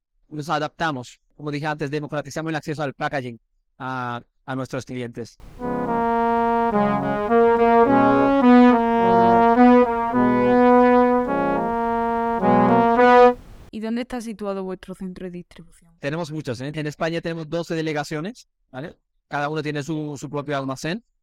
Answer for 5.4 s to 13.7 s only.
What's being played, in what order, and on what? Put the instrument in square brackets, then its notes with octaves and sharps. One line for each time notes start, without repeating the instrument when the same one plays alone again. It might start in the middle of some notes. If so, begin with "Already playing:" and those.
[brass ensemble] C#3 F3 G#3 B3
A#3
C#3 F#3 G#3
G#3
A#3
A#3
B2 G#3 C#4
B3
A#3
A#2 F#3
B3
A#3
B2 G#3 B3
A#2 F3 G#3 C#4
A#3
B2 F#3 G#3
A#3
B3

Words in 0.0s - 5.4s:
nos adaptamos. Como dije antes, democratizamos el acceso al packaging a, a nuestros clientes.